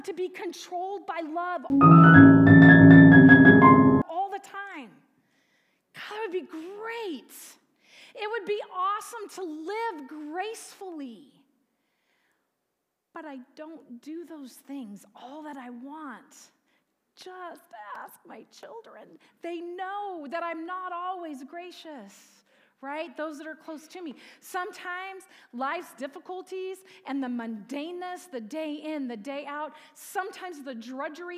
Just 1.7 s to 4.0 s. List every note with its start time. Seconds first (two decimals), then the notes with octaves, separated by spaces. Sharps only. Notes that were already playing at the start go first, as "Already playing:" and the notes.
Already playing: C#4
1.81 E3 D#6
1.91 E6
2.03 F#6
2.14 A1 G#6
2.47 A1 A6
2.62 A6
2.68 G#6
2.80 A1
2.91 A6
3.12 C3 G#6
3.29 G#6
3.45 G#3 G#6
3.62 C6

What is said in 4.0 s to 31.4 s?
all the time. God, that would be great. It would be awesome to live gracefully. But I don't do those things all that I want. Just ask my children. They know that I'm not always gracious, right? Those that are close to me. Sometimes life's difficulties and the mundaneness, the day in, the day out, sometimes the drudgery